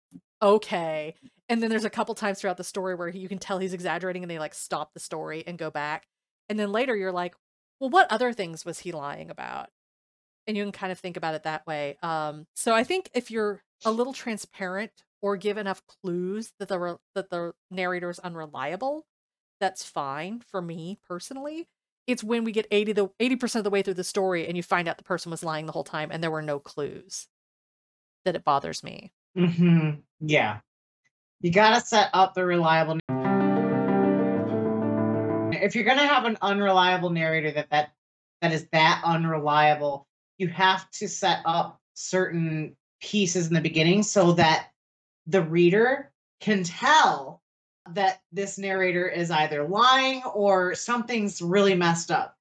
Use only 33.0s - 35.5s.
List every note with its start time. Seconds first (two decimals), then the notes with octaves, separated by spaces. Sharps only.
33.09 C3
33.25 G3
33.40 D4
33.56 A#3
33.72 C3
33.88 G3
34.03 D4
34.19 A#3
34.35 A2
34.51 A3
34.66 A2
34.82 D4
34.97 A2
35.14 A3
35.30 A2